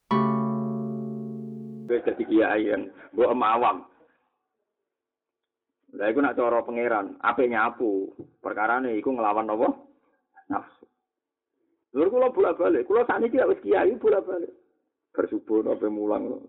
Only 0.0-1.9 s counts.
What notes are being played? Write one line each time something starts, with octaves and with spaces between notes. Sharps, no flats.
C#3 A3 F#4 G4 B5 C#6